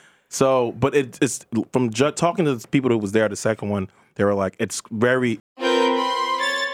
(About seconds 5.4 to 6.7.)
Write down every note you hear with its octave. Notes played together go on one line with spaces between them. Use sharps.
C4 F4 A#4 B4 G6
B5 C6
C#5 A6